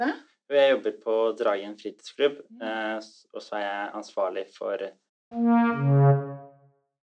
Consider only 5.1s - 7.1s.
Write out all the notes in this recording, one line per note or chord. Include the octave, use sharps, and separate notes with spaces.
A#3
C#3